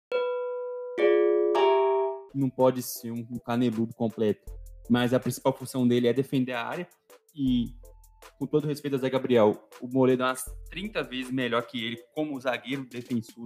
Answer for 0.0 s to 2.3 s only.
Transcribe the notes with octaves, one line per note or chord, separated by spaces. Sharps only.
B4
F4 G#4 D5
G4 E5 G#5 A#5 D6